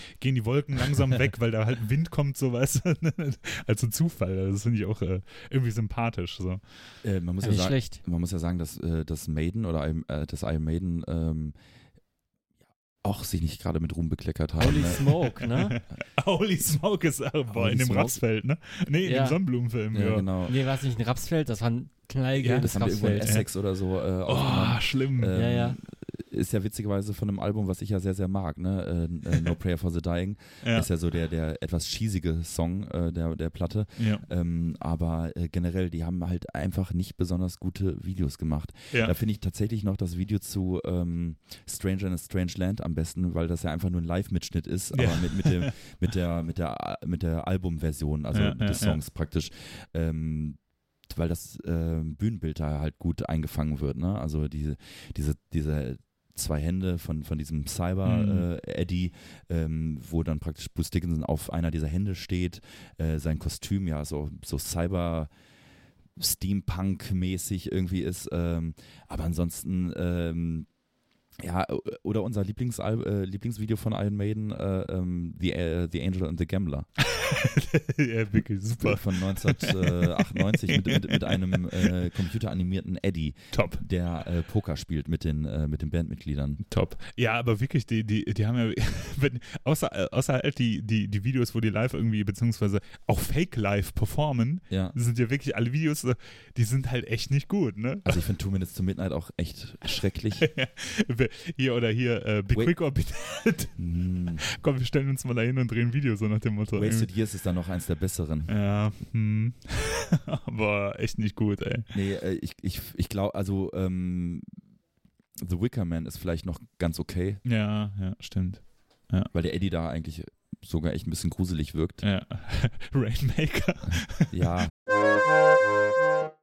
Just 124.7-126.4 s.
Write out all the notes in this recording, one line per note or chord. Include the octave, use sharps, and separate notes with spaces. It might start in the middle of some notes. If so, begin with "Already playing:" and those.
G#2 C5
C#5
C5
D#3
G#2
D#3